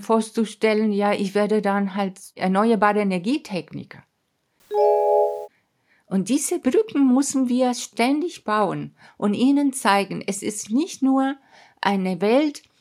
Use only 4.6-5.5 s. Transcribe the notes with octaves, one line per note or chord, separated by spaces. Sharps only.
G#4 B4 D5 E5 G#5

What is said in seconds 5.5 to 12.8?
Und diese Brücken müssen wir ständig bauen und ihnen zeigen, es ist nicht nur eine Welt,